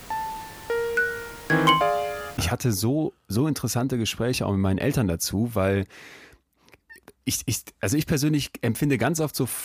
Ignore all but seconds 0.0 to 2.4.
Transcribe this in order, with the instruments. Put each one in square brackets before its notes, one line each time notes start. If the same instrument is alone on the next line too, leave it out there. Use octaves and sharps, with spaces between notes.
[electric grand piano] A5
A#4
[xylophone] F#6
[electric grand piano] D#3 E3 C4 [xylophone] G#6
[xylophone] C6 C#7 F#7
[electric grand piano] G#4 D5 F5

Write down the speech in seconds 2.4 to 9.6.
ich hatte so, so interessante Gespräche auch mit meinen Eltern dazu, weil ich, ich, also ich persönlich empfinde ganz oft so